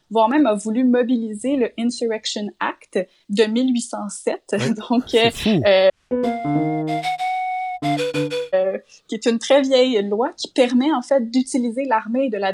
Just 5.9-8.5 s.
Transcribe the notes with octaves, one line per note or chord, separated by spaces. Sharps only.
B3
A#3 F5
D3
D#3
F5
F#5
F#5
D3 F5
B4
D3 B4
B4